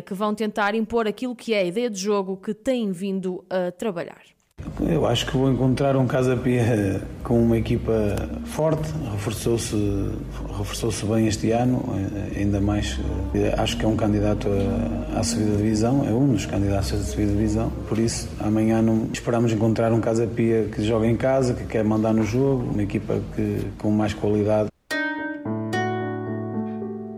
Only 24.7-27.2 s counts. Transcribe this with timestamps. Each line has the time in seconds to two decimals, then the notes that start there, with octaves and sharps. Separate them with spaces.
24.91 D4 D#4
25.18 D4
25.45 A2
25.72 A2 F#4
26.00 D4
26.26 A2
26.53 A3
26.81 G4